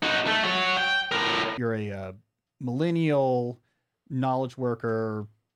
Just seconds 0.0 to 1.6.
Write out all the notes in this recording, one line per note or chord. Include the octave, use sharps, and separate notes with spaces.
D#4 F#4
A3
F#4 C#5
G5
A2 A#4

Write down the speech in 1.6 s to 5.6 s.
You're a uh, millennial knowledge worker,